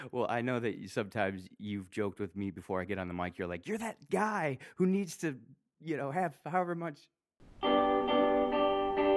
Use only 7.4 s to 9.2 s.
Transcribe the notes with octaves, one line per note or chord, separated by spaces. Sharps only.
G3 B3 D4 G4
G3 B3 D4 G4
G3 D4 G4
G3 D4 G4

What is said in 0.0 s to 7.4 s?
Well, I know that sometimes you've joked with me before I get on the mic. You're like, you're that guy who needs to, you know, have however much,